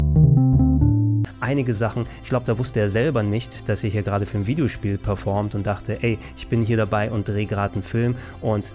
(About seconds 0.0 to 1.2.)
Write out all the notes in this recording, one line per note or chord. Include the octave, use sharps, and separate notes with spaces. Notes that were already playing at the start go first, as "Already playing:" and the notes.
Already playing: D2
D#3
C3
C4
D2
C4
A2 D4